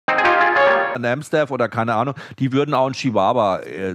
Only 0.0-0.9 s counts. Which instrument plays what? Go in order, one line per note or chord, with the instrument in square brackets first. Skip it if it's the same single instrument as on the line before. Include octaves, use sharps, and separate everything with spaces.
[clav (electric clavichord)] C4 D#4
G#4
[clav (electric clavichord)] D#4 G4 [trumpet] F4
[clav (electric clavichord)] F4 G#4
[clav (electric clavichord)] F4 G#4 [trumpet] C#5
[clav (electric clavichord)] G3 A#3